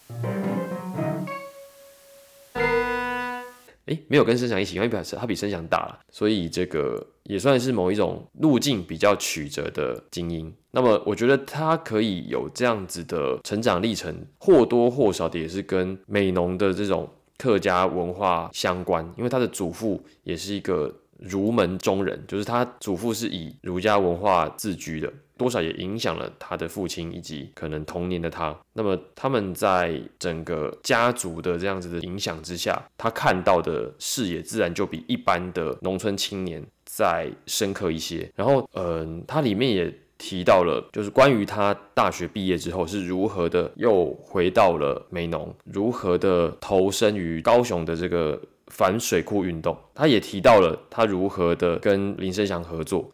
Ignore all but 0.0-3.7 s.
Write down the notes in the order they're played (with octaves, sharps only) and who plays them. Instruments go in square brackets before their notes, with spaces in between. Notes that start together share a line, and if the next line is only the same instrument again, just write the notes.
[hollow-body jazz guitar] A#2
F#3 G3 A#4 C5
D3 F3 G3 B3 C#4
C5
F#3
C2 D3 D#3 F#3 E4 D#5
[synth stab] C#5
[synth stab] G#1 A#4 C7 [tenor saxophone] B3